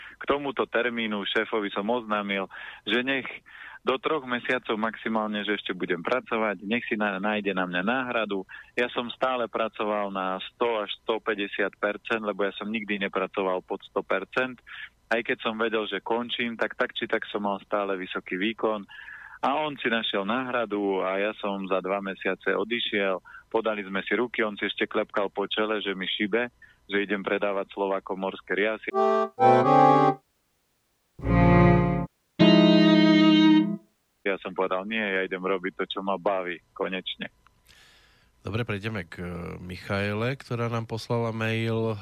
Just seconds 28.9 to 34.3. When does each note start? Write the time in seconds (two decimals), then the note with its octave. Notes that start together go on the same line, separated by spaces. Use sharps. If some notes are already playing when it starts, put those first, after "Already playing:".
28.94 A3 G4
29.40 B2 A3 C4 A4 B4 G5
29.63 D3 C4 C#4 G4 G#4
31.21 A#1 C#3 F3
32.40 F3 G#3 D#4 E4